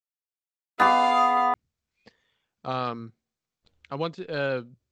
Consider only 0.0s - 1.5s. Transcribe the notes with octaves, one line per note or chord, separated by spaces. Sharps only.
B3 G#4 F5 D6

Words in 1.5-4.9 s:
Um, I want to uh,